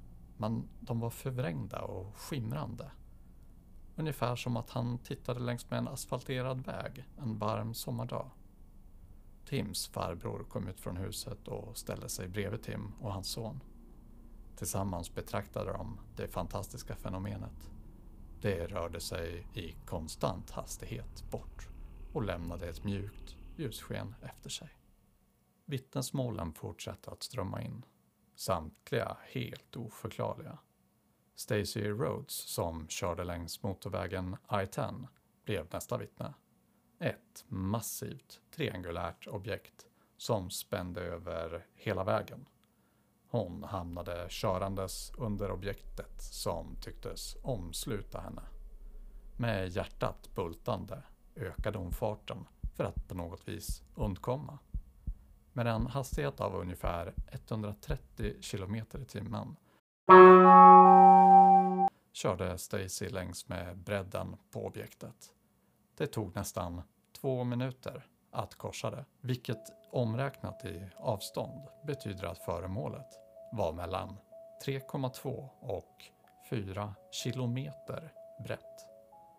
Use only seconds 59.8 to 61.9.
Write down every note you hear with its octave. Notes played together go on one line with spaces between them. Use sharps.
F#3 F#4
G#5
G5